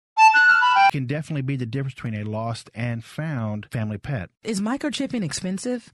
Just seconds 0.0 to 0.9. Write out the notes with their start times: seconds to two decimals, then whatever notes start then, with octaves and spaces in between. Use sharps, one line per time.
0.17 A5
0.34 F#6
0.48 F6
0.61 B5
0.75 G5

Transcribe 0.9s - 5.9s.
can definitely be the difference between a lost and found family pet. Is microchipping expensive?